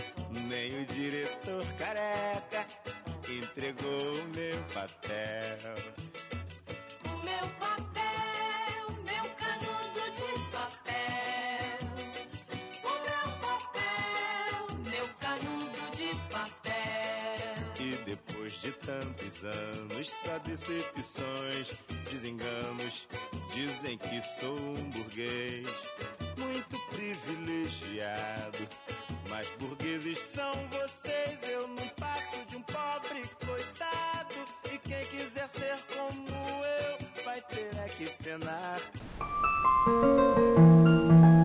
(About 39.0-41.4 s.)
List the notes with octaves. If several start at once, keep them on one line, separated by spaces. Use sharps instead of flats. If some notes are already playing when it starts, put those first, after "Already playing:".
D6
E6
C6
A#3
C#4
C5
A#3
E3
F6
E3
G#5